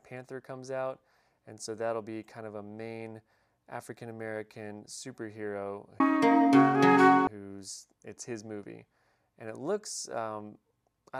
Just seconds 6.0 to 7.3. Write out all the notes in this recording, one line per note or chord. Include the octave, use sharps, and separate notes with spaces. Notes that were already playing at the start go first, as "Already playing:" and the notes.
Already playing: C#4 D#4
A#3
C#3 F#4
G#4
F#3
F#4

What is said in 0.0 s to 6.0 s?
Panther comes out, and so that'll be kind of a main African American superhero